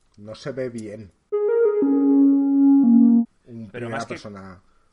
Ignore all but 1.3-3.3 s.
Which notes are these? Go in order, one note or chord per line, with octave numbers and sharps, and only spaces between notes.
G#4
A#4
G#4
C#4
A#3
A#3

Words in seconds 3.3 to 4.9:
Un pero primera persona